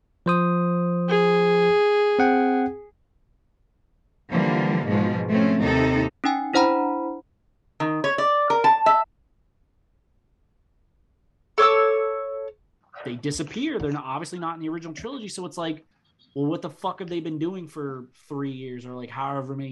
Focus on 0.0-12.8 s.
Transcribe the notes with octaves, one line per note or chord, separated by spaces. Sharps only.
F3 C5 D#6
G#4
C4 F#5 G5
D3 E3 F3 G3 A#3
G#2 B2 F3 G#3
F3 A3 C4 C#4
D#2 C3 D#4 A4
C#4 D#4 G5 G#5
D4 E4 C5 F#5 A#5 B5
D#3
C#5
D5
A#4
A5
E5
A4 C#5 D6 E6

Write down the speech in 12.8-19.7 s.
they disappear. They're not obviously not in the original trilogy, so it's like, well, what the fuck have they been doing for three years or like however many